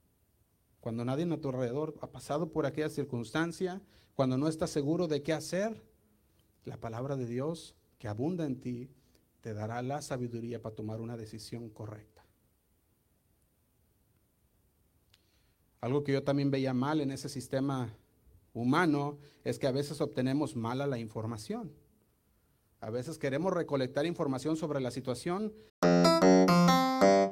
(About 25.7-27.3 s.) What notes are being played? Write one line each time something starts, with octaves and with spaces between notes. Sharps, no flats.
F2
E4
F#2
F3
C4
G2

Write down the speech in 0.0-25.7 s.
Cuando nadie a tu alrededor ha pasado por aquella circunstancia, cuando no estás seguro de qué hacer, la palabra de Dios que abunda en ti te dará la sabiduría para tomar una decisión correcta. Algo que yo también veía mal en ese sistema humano es que a veces obtenemos mala la información. A veces queremos recolectar información sobre la situación